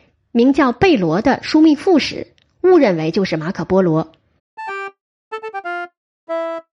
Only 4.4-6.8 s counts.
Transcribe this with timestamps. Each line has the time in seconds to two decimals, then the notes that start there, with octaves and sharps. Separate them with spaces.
4.58 A5
4.68 G4 G5
5.32 A4 A5
5.43 A4 A5
5.54 G4 G5
5.65 F4 F5
6.29 E4 E5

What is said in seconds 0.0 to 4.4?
名叫贝罗的枢密副使误认为就是马可波罗，